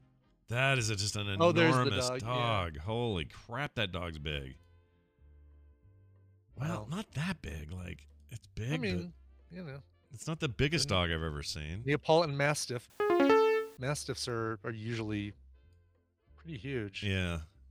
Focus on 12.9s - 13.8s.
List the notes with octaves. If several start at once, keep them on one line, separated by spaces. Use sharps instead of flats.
G#4
F4
C#4
A4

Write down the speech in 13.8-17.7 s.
Mastiffs are, are usually pretty huge. Yeah.